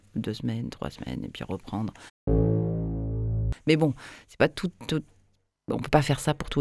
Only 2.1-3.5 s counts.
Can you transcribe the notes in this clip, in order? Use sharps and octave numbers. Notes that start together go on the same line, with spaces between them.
A1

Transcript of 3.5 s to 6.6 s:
Mais bon, c'est pas tout, On peut pas faire ça pour tous